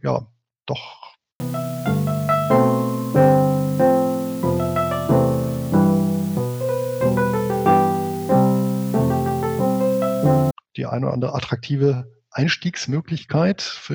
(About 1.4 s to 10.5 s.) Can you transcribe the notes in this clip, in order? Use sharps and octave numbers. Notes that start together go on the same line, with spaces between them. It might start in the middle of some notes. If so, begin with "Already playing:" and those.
Already playing: C3 E3 B3
E5
G2 D3 A3 F5
E5
E5
B2 A3 C4 C6
G2 D3 G3 C4
A2 F3 A3 C4
F2 C3 F3 B3 B5
E5
E5
D5
E2 C3 E3 A3 C4
G2 E3 G3
B2 B3
C5
B4
E2 B2 G3 C5
B4
A4
G4
G2 E3 B3 G4
C3 G3 C4
F2 C3 E3 A3 G4
G4
G4
A4
B2 G3 C4
C5
E5
E2 D3 F3 C4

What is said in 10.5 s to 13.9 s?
die eine oder andere attraktive Einstiegsmöglichkeit für